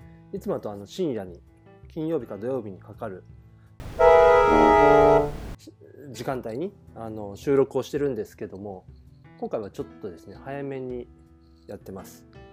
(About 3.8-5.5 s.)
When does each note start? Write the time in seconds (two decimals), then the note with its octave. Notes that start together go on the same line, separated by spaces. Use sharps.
3.99 G#4 A#4 B4 E5
4.47 D#2
4.78 D3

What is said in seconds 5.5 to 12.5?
時間帯にあの収録をしてるんですけども今回はちょっとですね早めにやってます。